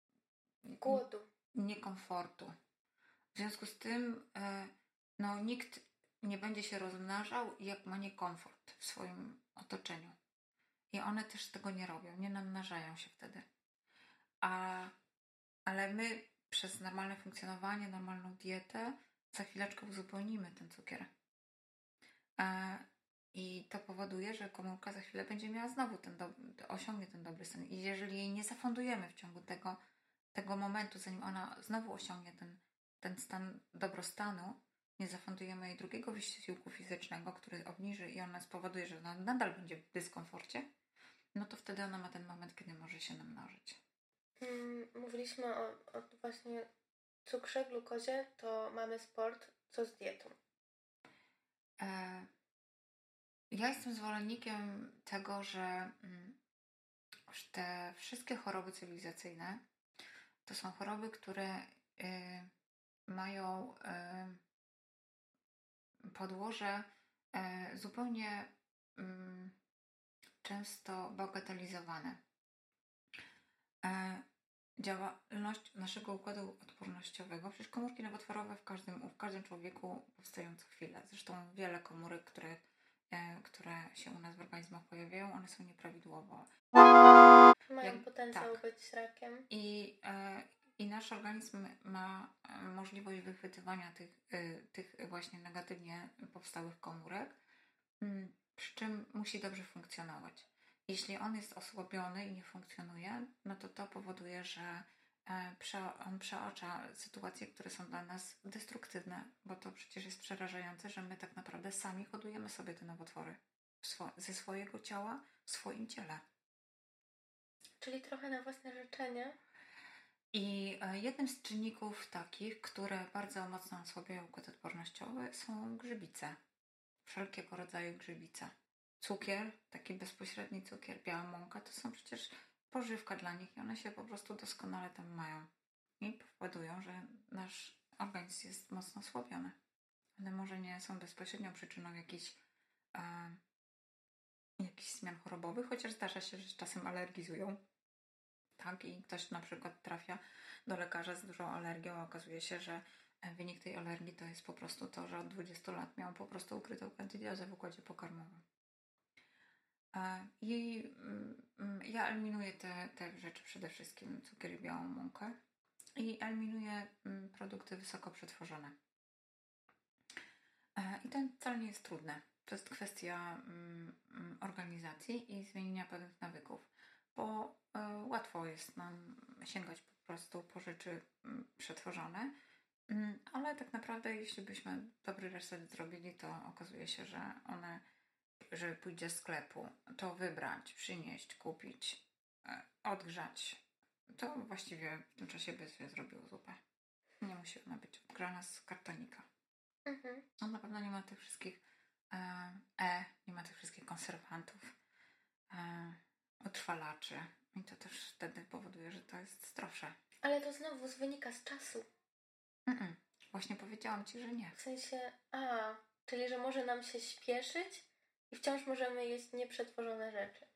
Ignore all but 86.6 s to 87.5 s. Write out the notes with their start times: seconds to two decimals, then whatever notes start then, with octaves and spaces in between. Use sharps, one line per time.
86.75 B3 F4 G#4 A5
86.84 G#5
86.94 F5
87.04 F#5
87.14 F5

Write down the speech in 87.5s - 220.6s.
Mają Jak, potencjał tak. być rakiem. I, e, I nasz organizm ma e, możliwość wychwytywania tych, tych właśnie negatywnie powstałych komórek, mm, przy czym musi dobrze funkcjonować. Jeśli on jest osłabiony i nie funkcjonuje, no to to powoduje, że on przeocza sytuacje, które są dla nas destruktywne, bo to przecież jest przerażające, że my tak naprawdę sami hodujemy sobie te nowotwory ze swojego ciała w swoim ciele. Czyli trochę na własne życzenie. I e, jednym z czynników takich, które bardzo mocno osłabiają układ odpornościowy, są grzybice. Wszelkiego rodzaju grzybice. Cukier, taki bezpośredni cukier, biała mąka, to są przecież pożywka dla nich i one się po prostu doskonale tam mają. I powodują, że nasz organizm jest mocno osłabiony. One może nie są bezpośrednią przyczyną jakichś e, jakichś zmian chorobowych, chociaż zdarza się, że czasem alergizują. Tak, i ktoś na przykład trafia do lekarza z dużą alergią, a okazuje się, że wynik tej alergii to jest po prostu to, że od 20 lat miał po prostu ukrytą kandydiozę w układzie pokarmowym. I mm, ja eliminuję te, te rzeczy przede wszystkim, cukier i białą mąkę i eliminuję mm, produkty wysoko przetworzone. I to wcale nie jest trudne. To jest kwestia mm, mm, organizacji i zmienienia pewnych nawyków, bo e, łatwo jest nam sięgać po prostu po rzeczy mm, przetworzone ale tak naprawdę, jeśli byśmy dobry reset zrobili, to okazuje się, że one, że pójść do sklepu, to wybrać, przynieść, kupić, e, odgrzać, to właściwie w tym czasie by sobie zrobiło zupę. Nie musi ona być odgrzana z kartonika. Mhm. On na pewno nie ma tych wszystkich e, e nie ma tych wszystkich konserwantów, e, utrwalaczy. I to też wtedy powoduje, że to jest zdrowsze. Ale to znowu wynika z czasu. Mm-mm. Właśnie powiedziałam ci, że nie. W sensie, a, czyli że może nam się śpieszyć i wciąż możemy jeść nieprzetworzone rzeczy.